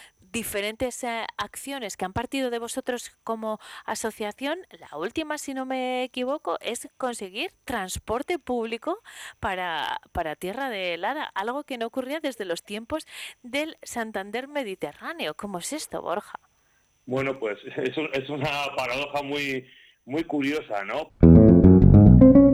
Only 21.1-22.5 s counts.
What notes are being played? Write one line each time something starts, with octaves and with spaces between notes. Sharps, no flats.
E2
A2
F2
F#2
F#1
G#2
B1
C4
C#4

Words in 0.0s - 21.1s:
diferentes eh, acciones que han partido de vosotros como asociación. La última, si no me equivoco, es conseguir transporte público para, para Tierra de Lara, algo que no ocurría desde los tiempos del Santander Mediterráneo. ¿Cómo es esto, Borja? Bueno, pues es, un, es una paradoja muy, muy curiosa, ¿no?